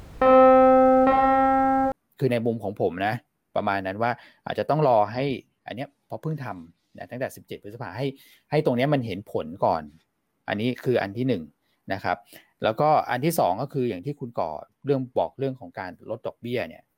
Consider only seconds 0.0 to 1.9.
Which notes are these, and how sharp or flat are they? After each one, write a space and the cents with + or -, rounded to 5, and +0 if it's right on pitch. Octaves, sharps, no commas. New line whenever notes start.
C4 -10
C4 +35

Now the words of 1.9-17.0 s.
คือในมุมของผมนะประมาณนั้นว่าอาจจะต้องรอให้ อันนี้พอเพิ่งทำ นะตั้งแต่ 17 พฤษภาให้ ให้ตรงนี้มันเห็นผลก่อน อันนี้คืออันที่1น นะครับ แล้วก็อันที่ 2 ก็คืออย่างที่คุณก่อ เรื่องบอกเรื่องของการลดดอกเบี้ยเนี่ย